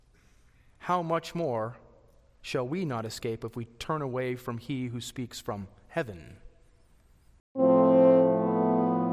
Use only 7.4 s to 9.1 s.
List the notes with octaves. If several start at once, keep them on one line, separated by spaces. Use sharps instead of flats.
A2 F3 A3 C4
B3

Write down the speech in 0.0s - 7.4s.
how much more shall we not escape if we turn away from he who speaks from heaven?